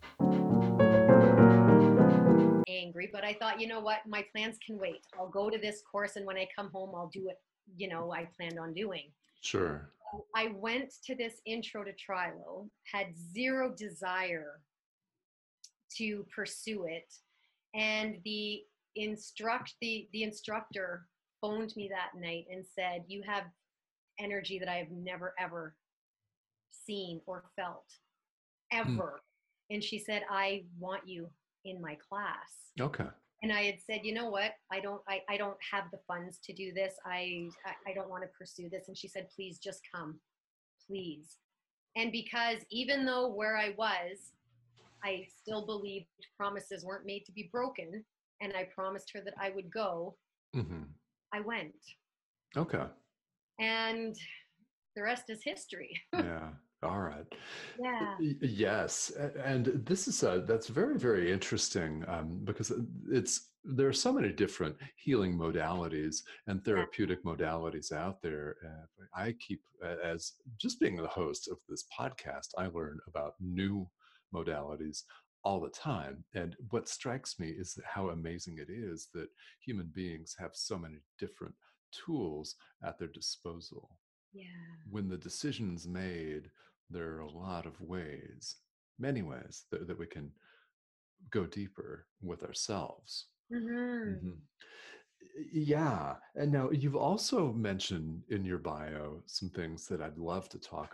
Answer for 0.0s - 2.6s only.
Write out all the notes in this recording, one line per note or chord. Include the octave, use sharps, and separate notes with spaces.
D3 F#3 A3 C4
A#2 F#3 A#3
A2 F#3 A3 C#5
C#5
A#2 F#3 A3 C4 C5
B4
A#2 F#3 A#3 A#4
D#3 G3 A#3
C#3 F3 G#3 B3
E3 G3 A#3 B4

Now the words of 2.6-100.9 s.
angry, but I thought, you know what? My plans can wait. I'll go to this course, and when I come home, I'll do it, you know, I planned on doing. Sure. So I went to this intro to Trilo, had zero desire to pursue it. And the instruct the the instructor phoned me that night and said, You have energy that I have never ever seen or felt hmm. ever. And she said, I want you in my class. Okay. And I had said, you know what? I don't I, I don't have the funds to do this. I, I, I don't want to pursue this. And she said, please just come. Please. And because even though where I was, I still believed promises weren't made to be broken, and I promised her that I would go, mm-hmm. I went. Okay. And the rest is history. yeah. All right. Yeah. Yes, and this is a, that's very very interesting um, because it's there are so many different healing modalities and therapeutic modalities out there. Uh, I keep as just being the host of this podcast, I learn about new modalities all the time. And what strikes me is how amazing it is that human beings have so many different tools at their disposal. Yeah. When the decision's made, there are a lot of ways, many ways that, that we can go deeper with ourselves. Mm-hmm. Mm-hmm. Yeah. And now you've also mentioned in your bio some things that I'd love to talk